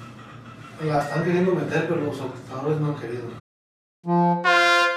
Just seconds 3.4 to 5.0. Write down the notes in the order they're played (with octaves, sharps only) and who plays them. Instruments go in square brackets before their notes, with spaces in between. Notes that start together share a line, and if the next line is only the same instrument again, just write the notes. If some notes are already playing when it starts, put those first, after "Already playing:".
[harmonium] F3
[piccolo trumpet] F4 [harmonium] C5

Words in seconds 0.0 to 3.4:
La están queriendo meter, pero los soltadores no han querido.